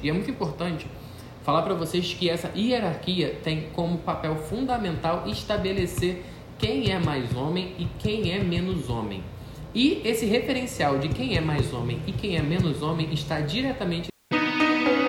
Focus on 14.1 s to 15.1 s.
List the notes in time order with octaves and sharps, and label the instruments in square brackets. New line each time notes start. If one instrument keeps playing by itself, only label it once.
[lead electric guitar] B3 [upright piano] D#4
[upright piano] D#4
C#4